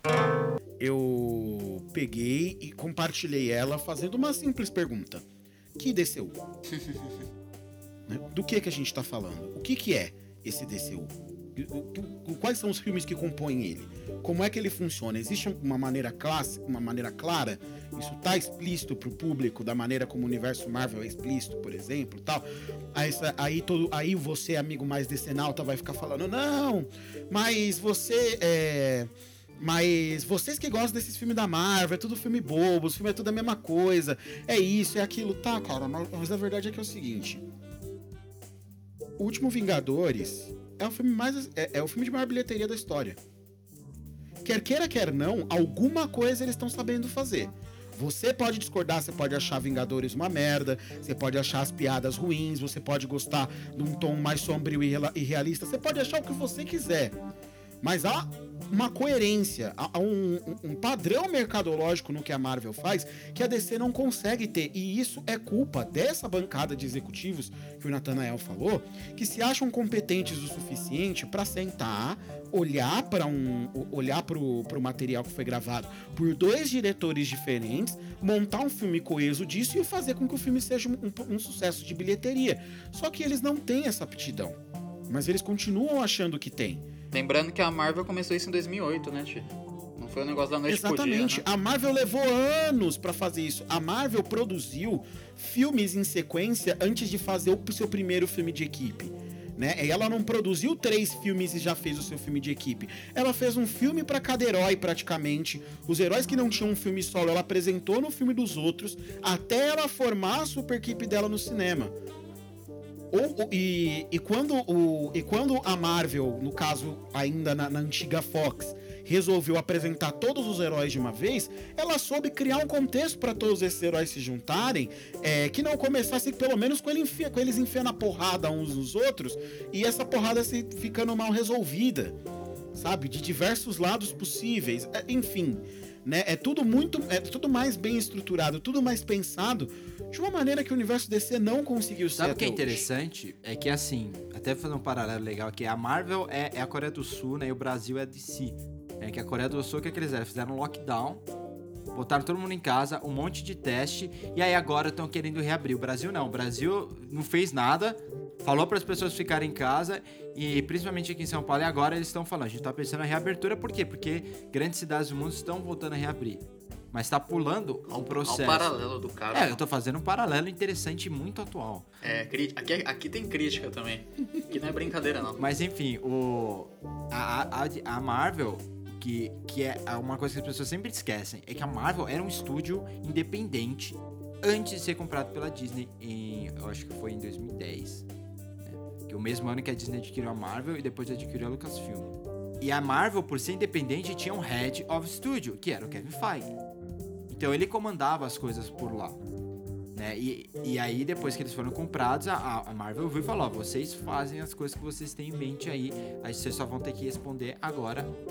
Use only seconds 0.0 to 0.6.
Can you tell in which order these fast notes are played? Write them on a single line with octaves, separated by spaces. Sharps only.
D#3 B3 C3 A3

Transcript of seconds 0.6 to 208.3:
eu peguei e compartilhei ela fazendo uma simples pergunta: que DCU? Né? Do que que a gente tá falando? O que que é esse DCU? O- o- Quais são os filmes que compõem ele? Como é que ele funciona? Existe uma maneira clássica, uma maneira clara? Isso tá explícito pro público da maneira como o universo Marvel é explícito, por exemplo, tal. Aí, aí, todo, aí você, amigo mais decenalta, vai ficar falando: não, mas você é. Mas vocês que gostam desses filmes da Marvel, é tudo filme bobo, os filmes é tudo a mesma coisa, é isso, é aquilo, tá, cara, mas a verdade é que é o seguinte: O Último Vingadores é o filme mais. É, é o filme de maior bilheteria da história. Quer queira, quer não, alguma coisa eles estão sabendo fazer. Você pode discordar, você pode achar Vingadores uma merda, você pode achar as piadas ruins, você pode gostar de um tom mais sombrio e realista, você pode achar o que você quiser. Mas há uma coerência, há um, um- padrão mercadológico no que a Marvel faz que a DC não consegue ter. E isso é culpa dessa bancada de executivos que o Nathanael falou, que se acham competentes o suficiente para sentar, olhar para um, olhar pro, pro material que foi gravado por dois diretores diferentes, montar um filme coeso disso e fazer com que o filme seja um- um sucesso de bilheteria. Só que eles não têm essa aptidão. Mas eles continuam achando que tem. Lembrando que a Marvel começou isso em 2008, né, Tio? Não foi um negócio da noite Exatamente. dia, né? A Marvel levou anos pra fazer isso. A Marvel produziu filmes em sequência antes de fazer o seu primeiro filme de equipe. Né? Ela não produziu três filmes e já fez o seu filme de equipe. Ela fez um filme pra cada herói, praticamente. Os heróis que não tinham um filme solo, ela apresentou no filme dos outros, até ela formar a super equipe dela no cinema. Ou, e, e, quando o, e quando a Marvel, no caso ainda na, na antiga Fox, resolveu apresentar todos os heróis de uma vez, ela soube criar um contexto para todos esses heróis se juntarem, é, que não começasse pelo menos com, ele enfia- com eles enfiando a porrada uns nos outros e essa porrada se ficando mal resolvida, sabe? De diversos lados possíveis, É, enfim. Né? É tudo muito, é tudo mais bem estruturado, tudo mais pensado de uma maneira que o universo DC não conseguiu ser. Sabe o que é até hoje. interessante? É que assim, até fazer um paralelo legal aqui, a Marvel é, é a Coreia do Sul, né? E o Brasil é a DC. É que a Coreia do Sul, o que, é que eles fizeram? Fizeram um lockdown, botaram todo mundo em casa, um monte de teste, e aí agora estão querendo reabrir. O Brasil não. O Brasil não fez nada, falou para as pessoas ficarem em casa, e principalmente aqui em São Paulo, e agora eles estão falando. A gente tá pensando em reabertura, por quê? Porque grandes cidades do mundo estão voltando a reabrir. Mas tá pulando um processo. Ao paralelo do cara. É, eu tô fazendo um paralelo interessante e muito atual. É, aqui, aqui tem crítica também. Que não é brincadeira, não. Mas enfim, o a, a, a Marvel, que, que é uma coisa que as pessoas sempre esquecem, é que a Marvel era um estúdio independente antes de ser comprado pela Disney em, eu acho que foi em 2010, né? Que é o mesmo ano que a Disney adquiriu a Marvel e depois adquiriu a Lucasfilm. E a Marvel, por ser independente, tinha um Head of Studio, que era o Kevin Feige. Então ele comandava as coisas por lá. Né? E, e aí, depois que eles foram comprados, a, a Marvel viu e falou: ó, vocês fazem as coisas que vocês têm em mente aí, aí vocês só vão ter que responder agora